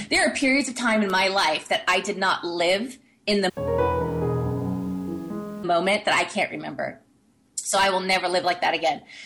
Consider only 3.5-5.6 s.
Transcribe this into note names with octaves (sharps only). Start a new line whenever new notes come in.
E1 C#5
A#4
E2 B4
E1 A#4
B2 G#4
F#1
F#2
F#1
E3
G#3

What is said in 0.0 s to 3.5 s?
There are periods of time in my life that I did not live in the